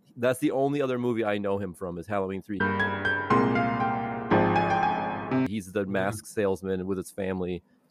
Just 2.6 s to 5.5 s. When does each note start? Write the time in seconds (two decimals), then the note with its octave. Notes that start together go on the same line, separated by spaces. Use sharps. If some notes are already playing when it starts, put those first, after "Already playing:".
Already playing: G2 G3 A#3 G6
2.80 G#6
3.05 G6
3.30 C2 A#2 G#3 C6
3.55 F5
3.80 G5
4.30 G#1 G#2 F3 G5
4.56 G#5
4.70 G5
4.83 G#5
5.31 C3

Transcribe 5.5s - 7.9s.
He's the mask salesman with his family